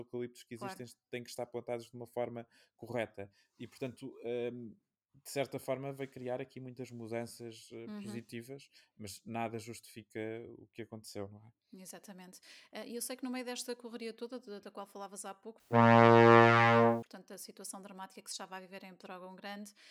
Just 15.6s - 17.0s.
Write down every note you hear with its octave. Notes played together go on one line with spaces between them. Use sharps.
A#2